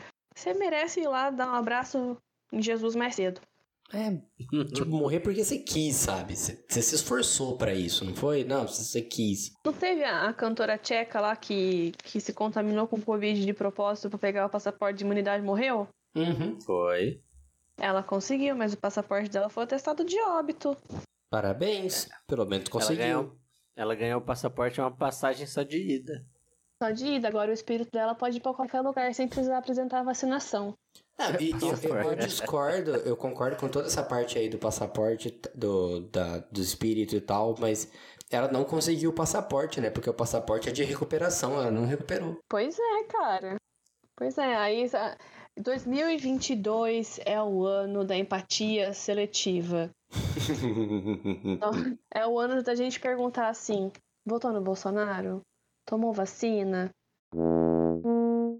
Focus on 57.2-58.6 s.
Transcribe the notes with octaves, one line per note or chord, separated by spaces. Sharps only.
E2
A#3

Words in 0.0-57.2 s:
você merece ir lá dar um abraço em Jesus mais cedo. É, tipo, morrer porque você quis, sabe? Você, você se esforçou pra isso, não foi? Não, você, quis. Não teve a, a cantora tcheca lá que, que se contaminou com Covid de propósito pra pegar o passaporte de imunidade e morreu? Uhum. Foi. Ela conseguiu, mas o passaporte dela foi atestado de óbito. Parabéns, pelo menos Ela conseguiu. ganhou, ela ganhou o passaporte uma passagem só de ida. Só de ida, agora o espírito dela pode ir pra qualquer lugar sem precisar apresentar a vacinação. Ah, e- e- eu, eu discordo, eu concordo com toda essa parte aí do passaporte, do, da, do espírito e tal, mas ela não conseguiu o passaporte, né? Porque o passaporte é de recuperação, ela não recuperou. Pois é, cara. Pois é, aí a- 2022 é o ano da empatia seletiva. Então, é o ano da gente perguntar assim: votou no Bolsonaro? Tomou vacina?